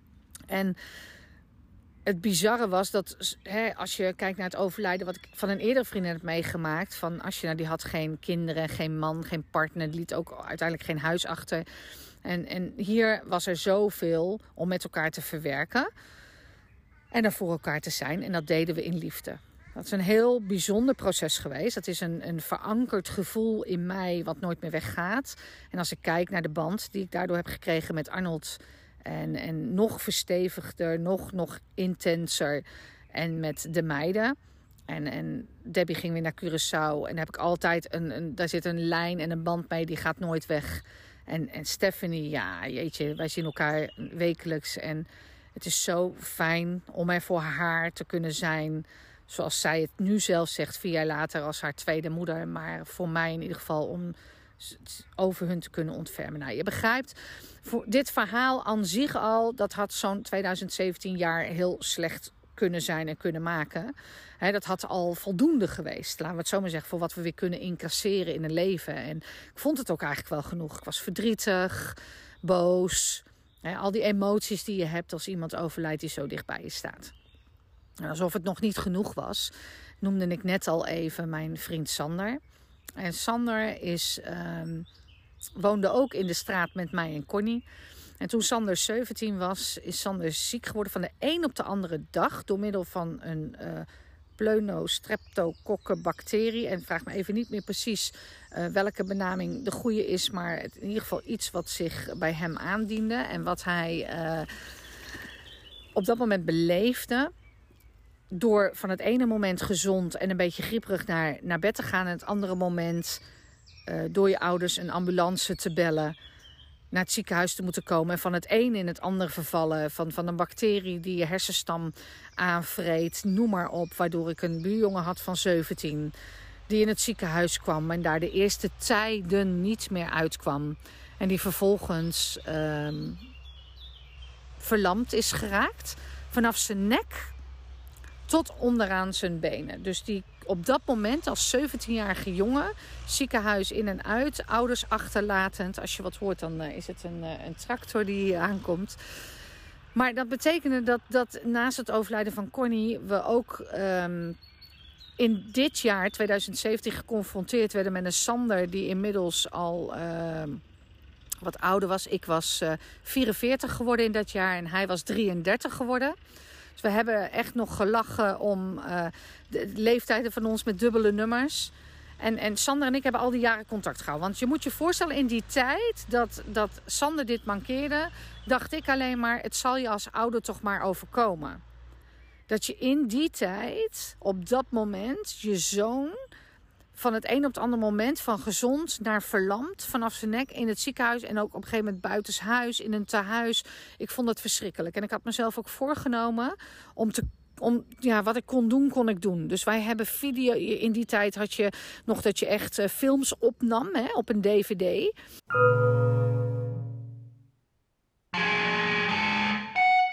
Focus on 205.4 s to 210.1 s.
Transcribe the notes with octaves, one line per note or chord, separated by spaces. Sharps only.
A#2 C#3 B4 D#6 F6
F3 G#4
G#3 A4
F#5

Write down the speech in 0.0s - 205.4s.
En het bizarre was dat hè, als je kijkt naar het overlijden, wat ik van een eerdere vriendin heb meegemaakt. Van als je nou, die had geen kinderen, geen man, geen partner, liet ook uiteindelijk geen huis achter. En, en hier was er zoveel om met elkaar te verwerken. En er voor elkaar te zijn. En dat deden we in liefde. Dat is een heel bijzonder proces geweest. Dat is een, een verankerd gevoel in mij wat nooit meer weggaat. En als ik kijk naar de band die ik daardoor heb gekregen met Arnold en, en nog verstevigder, nog, nog intenser. En met de meiden. En, en Debbie ging weer naar Curaçao. En heb ik altijd een, een, daar zit een lijn en een band mee, die gaat nooit weg. En, en Stephanie, ja, jeetje, wij zien elkaar wekelijks. En het is zo fijn om er voor haar te kunnen zijn. Zoals zij het nu zelf zegt, vier jaar later als haar tweede moeder. Maar voor mij in ieder geval om over hun te kunnen ontfermen. Nou, je begrijpt, voor dit verhaal aan zich al, dat had zo'n 2017 jaar heel slecht kunnen zijn en kunnen maken. dat had al voldoende geweest, laten we het zo maar zeggen, voor wat we weer kunnen incasseren in een leven. En ik vond het ook eigenlijk wel genoeg. Ik was verdrietig, boos. al die emoties die je hebt als iemand overlijdt die zo dicht bij je staat. En alsof het nog niet genoeg was, noemde ik net al even mijn vriend Sander. En Sander is, um, woonde ook in de straat met mij en Connie. En toen Sander 17 was, is Sander ziek geworden van de een op de andere dag door middel van een uh, pleunostreptokokkenbacterie. En vraag me even niet meer precies uh, welke benaming de goede is, maar in ieder geval iets wat zich bij hem aandiende en wat hij uh, op dat moment beleefde door van het ene moment gezond en een beetje grieperig naar, naar bed te gaan. En het andere moment door je ouders een ambulance te bellen naar het ziekenhuis te moeten komen. En van het een in het ander vervallen. Van, van een bacterie die je hersenstam aanvreet. Noem maar op. Waardoor ik een buurjongen had van 17. Die in het ziekenhuis kwam. En daar de eerste tijden niet meer uitkwam. En die vervolgens ehm, verlamd is geraakt. Vanaf zijn nek tot onderaan zijn benen. Dus die op dat moment als 17-jarige jongen, ziekenhuis in en uit, ouders achterlatend. Als je wat hoort, dan eh, is het een, eh, een tractor die aankomt. Maar dat betekende dat, dat naast het overlijden van Connie we ook um, in dit jaar, 2017, geconfronteerd werden met een Sander die inmiddels al uh, wat ouder was. Ik was uh, eh, 44 geworden in dat jaar en hij was 33 geworden. We hebben echt nog gelachen om uh, de leeftijden van ons met dubbele nummers. En, en Sander en ik hebben al die jaren contact gehouden. Want je moet je voorstellen, in die tijd dat, dat Sander dit mankeerde, dacht ik alleen maar: het zal je als ouder toch maar overkomen. Dat je in die tijd, op dat moment, je zoon van het een op het andere moment van gezond naar verlamd vanaf zijn nek in het ziekenhuis en ook op een gegeven moment buitenshuis in een tehuis. Ik vond het verschrikkelijk en ik had mezelf ook voorgenomen om te om, ja, wat ik kon doen, kon ik doen. Dus wij hebben video. In die tijd had je nog dat je echt uh, films opnam hè, op een DVD.